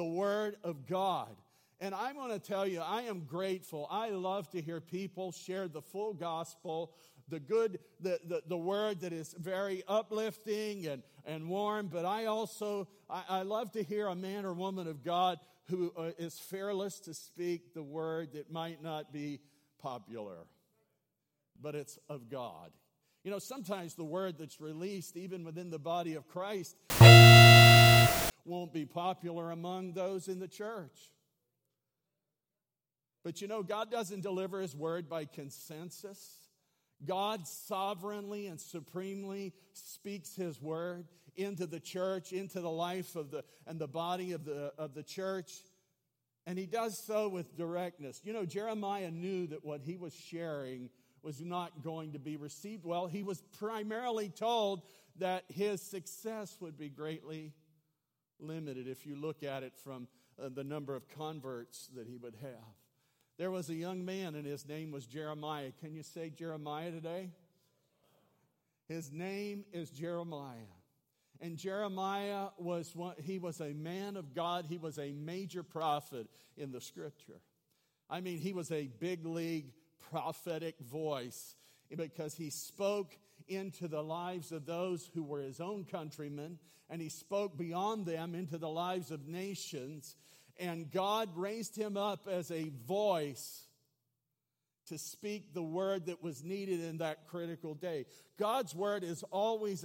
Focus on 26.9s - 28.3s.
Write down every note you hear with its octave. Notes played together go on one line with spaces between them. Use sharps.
A#2 E5 F5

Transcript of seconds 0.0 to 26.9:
word of God. And I'm going to tell you, I am grateful. I love to hear people share the full gospel, the good, the, the, the word that is very uplifting and, and warm. But I also, I, I love to hear a man or woman of God who uh, is fearless to speak the word that might not be popular, but it's of God. You know, sometimes the word that's released, even within the body of Christ,